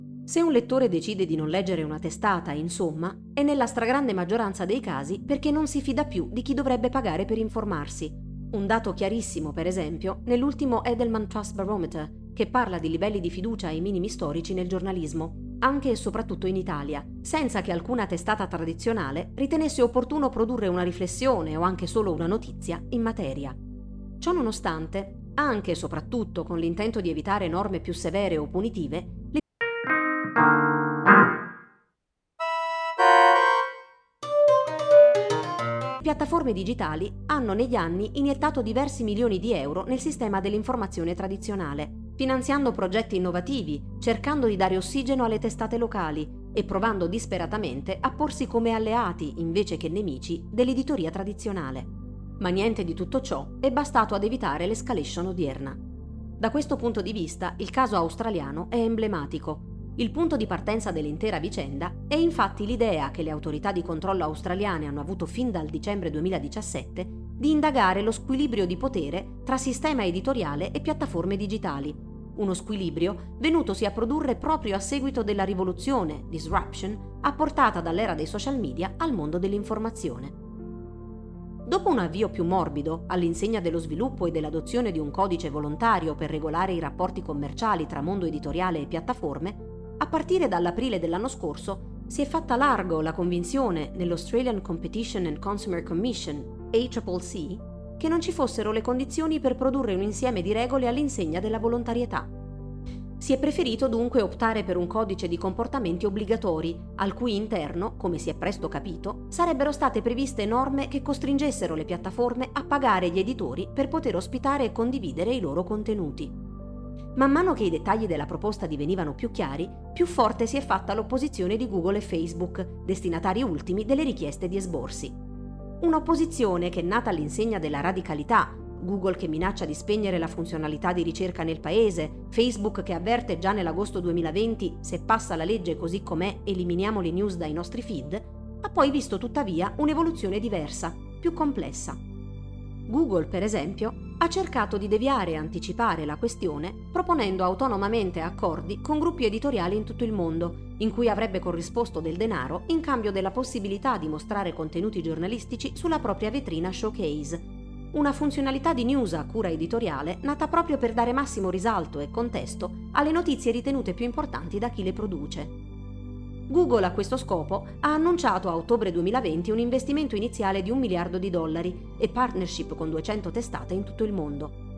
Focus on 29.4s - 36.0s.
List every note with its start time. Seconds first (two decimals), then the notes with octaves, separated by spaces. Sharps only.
29.61 A#4
29.87 C4 D#4
30.36 D3 D#3 A#3
31.06 D#3 F3 G3 G#3 A#3 B3
32.40 E5 B5 E6
32.98 F4 F#4 A#4 C#5 B5 G6
33.34 A#4 C5 B5 C#6 G6
34.23 D5
34.48 C5
34.67 D#4
34.79 D5
34.91 B3
35.15 G#3
35.30 D#3
35.43 F4
35.59 A#2
35.81 C4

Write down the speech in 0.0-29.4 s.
Se un lettore decide di non leggere una testata, insomma, è nella stragrande maggioranza dei casi perché non si fida più di chi dovrebbe pagare per informarsi. Un dato chiarissimo, per esempio, nell'ultimo Edelman Trust Barometer, che parla di livelli di fiducia ai minimi storici nel giornalismo, anche e soprattutto in Italia, senza che alcuna testata tradizionale ritenesse opportuno produrre una riflessione o anche solo una notizia in materia. Ciò nonostante, anche e soprattutto con l'intento di evitare norme più severe o punitive, le